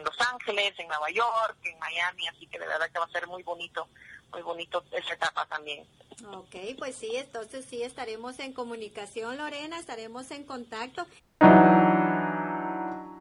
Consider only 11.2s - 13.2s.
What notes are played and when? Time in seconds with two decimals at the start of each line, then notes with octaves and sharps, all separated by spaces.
11.41 E3 F#3 D4 D#4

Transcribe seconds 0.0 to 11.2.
en Los Ángeles, en Nueva York, en Miami, así que de verdad que va a ser muy bonito, muy bonito esa etapa también. Ok, pues sí, entonces sí estaremos en comunicación, Lorena, estaremos en contacto.